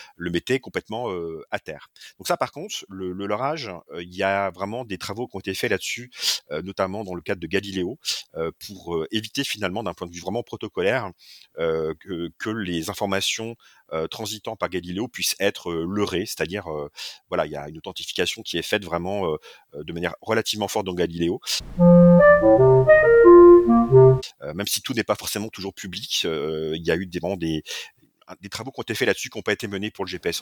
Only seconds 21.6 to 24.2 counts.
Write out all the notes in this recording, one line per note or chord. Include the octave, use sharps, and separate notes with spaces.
F3
D5
A2
C3
D#5
A#4
F4
A#3
C3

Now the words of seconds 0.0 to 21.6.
le mettait complètement à terre. Donc ça, par contre, le, le leurrage, il y a vraiment des travaux qui ont été faits là-dessus, euh, notamment dans le cadre de Galileo, euh, pour euh, éviter finalement d'un point de vue vraiment protocolaire que, les informations transitant par Galileo puissent être leurrées, c'est-à-dire voilà, il y a une authentification qui est faite vraiment de manière relativement forte dans Galileo,